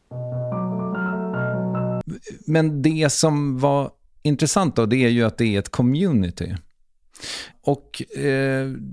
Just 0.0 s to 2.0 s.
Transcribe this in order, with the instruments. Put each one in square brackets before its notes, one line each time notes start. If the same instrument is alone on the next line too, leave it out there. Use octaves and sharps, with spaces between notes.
[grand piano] B2
B2
F#3 D6
A3
D6
F#3 F6
E6
A3
B2 F6
F#3
B2 E6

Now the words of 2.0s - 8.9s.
Men det som var intressant då, det är ju att det är ett community. Och eh,